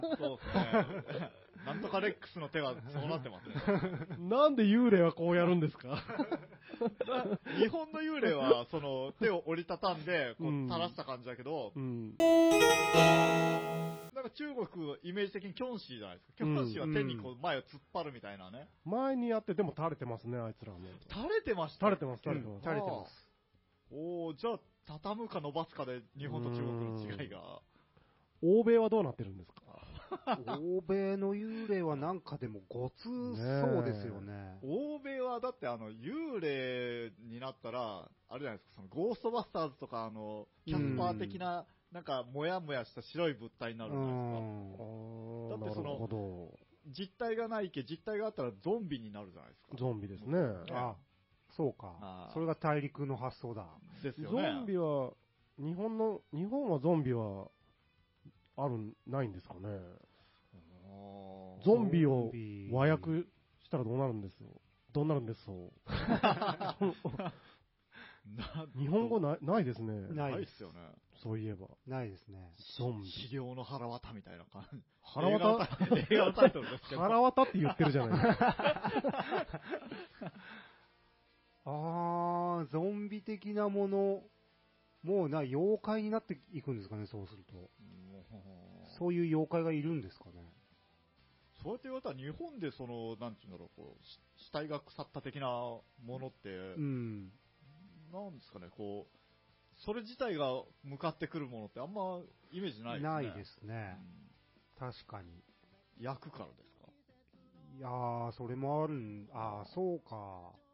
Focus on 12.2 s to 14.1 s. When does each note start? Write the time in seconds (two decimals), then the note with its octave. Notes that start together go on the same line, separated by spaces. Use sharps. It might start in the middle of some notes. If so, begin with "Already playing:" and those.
Already playing: E4
12.51 G#4
12.61 A#4
12.70 G#4
12.94 E3 A#3 C#4